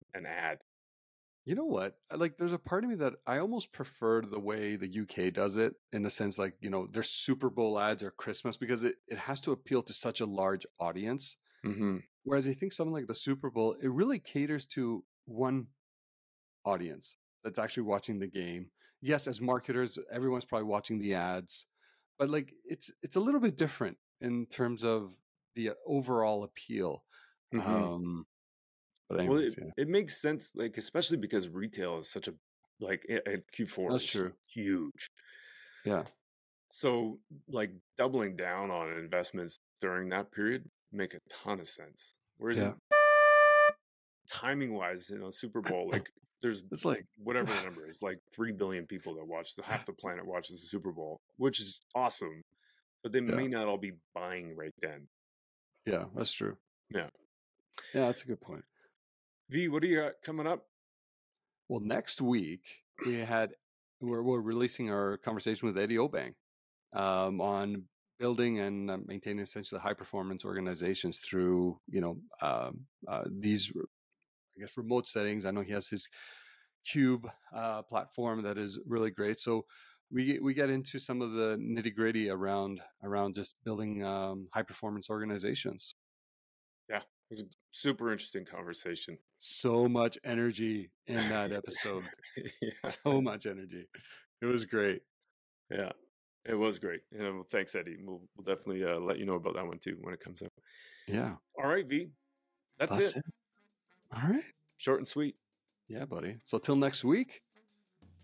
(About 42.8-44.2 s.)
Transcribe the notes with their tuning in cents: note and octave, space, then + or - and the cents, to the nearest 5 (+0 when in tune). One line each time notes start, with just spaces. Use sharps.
D5 +15